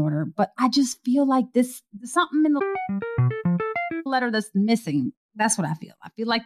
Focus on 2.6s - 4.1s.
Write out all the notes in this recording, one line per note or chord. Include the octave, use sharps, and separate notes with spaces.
G4
F#5
G3
A#4
B2
A4
F3
A4
F5
E4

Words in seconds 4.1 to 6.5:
letter that's missing. That's what I feel. I feel like